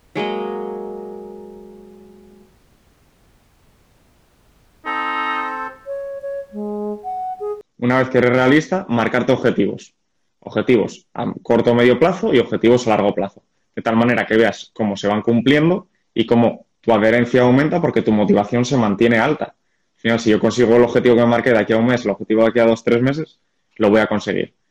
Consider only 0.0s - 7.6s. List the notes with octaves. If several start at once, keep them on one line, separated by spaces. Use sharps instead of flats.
F#3 G#3 A#3 D#5
C4 D#4 A4 C5
C#5
C#5
G#3
F#5
G#4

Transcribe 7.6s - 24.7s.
una vez que eres realista, marcarte objetivos. Objetivos a corto o medio plazo y objetivos a largo plazo. De tal manera que veas cómo se van cumpliendo y cómo tu adherencia aumenta porque tu motivación se mantiene alta. Al final, si yo consigo el objetivo que me marqué de aquí a un mes, el objetivo de aquí a dos, tres meses, lo voy a conseguir.